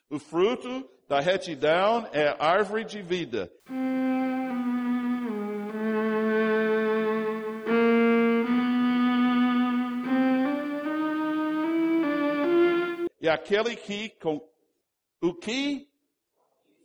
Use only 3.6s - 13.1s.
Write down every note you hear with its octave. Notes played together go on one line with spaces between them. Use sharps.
C4
B3
G#3
A3
A#3
B3
C4
D4
D#4
E4
D4
F4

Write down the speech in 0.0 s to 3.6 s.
O fruto da retidão é árvore de vida.